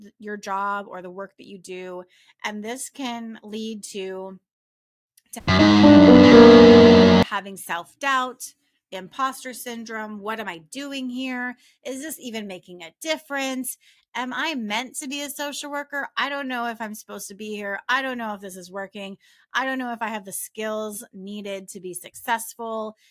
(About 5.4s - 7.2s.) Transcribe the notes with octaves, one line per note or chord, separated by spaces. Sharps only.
F#2
G#2 D#4
D4
F#2
B3
G#2
F#2 A#3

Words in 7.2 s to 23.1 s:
having self-doubt imposter syndrome. What am I doing here? Is this even making a difference? Am I meant to be a social worker? I don't know if I'm supposed to be here. I don't know if this is working. I don't know if I have the skills needed to be successful